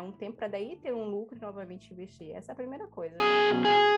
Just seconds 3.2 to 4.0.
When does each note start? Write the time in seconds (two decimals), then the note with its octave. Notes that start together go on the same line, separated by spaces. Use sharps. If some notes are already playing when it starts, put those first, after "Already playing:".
Already playing: B2 F#3 C#4 G#4
3.65 G#4